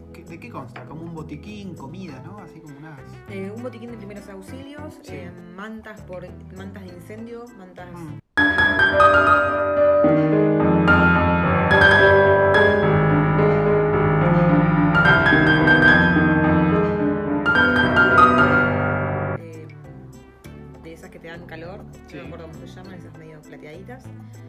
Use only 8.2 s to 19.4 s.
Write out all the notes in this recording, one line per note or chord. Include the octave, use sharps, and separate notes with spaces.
G2 G#6
G#6
G2
G6
D4
D#6
F6
D4
D#6
D4
D4
D#3
G#3
F2
F2 F6
F2
G1
G3 G#6
G6
G#6
G3
G3
G#3 G#6
G#1
G2
G#3
G#3
G#1
F3
G2
D3
F6
C2 G6
G#6
D#3
G6
B3
G6
G6
F2 G#6
D#3
F2
G#3
D3
G2
F6
B3 G6
G6
B1
F6
B3
D#6
G1 F6